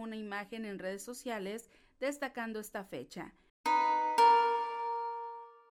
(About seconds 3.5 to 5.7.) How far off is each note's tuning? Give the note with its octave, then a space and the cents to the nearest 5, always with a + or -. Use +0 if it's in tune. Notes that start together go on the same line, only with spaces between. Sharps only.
D#4 -5 B4 +0
A#4 +0 D5 +0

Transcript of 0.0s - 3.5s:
una imagen en redes sociales destacando esta fecha,